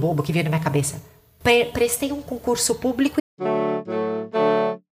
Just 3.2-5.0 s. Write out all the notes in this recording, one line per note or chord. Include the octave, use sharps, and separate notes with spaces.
D3 F#3 A3
A2 F#3 A3
D3 F#3 A3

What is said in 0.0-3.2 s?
bobo que veio na minha cabeça. Pre prestei um concurso público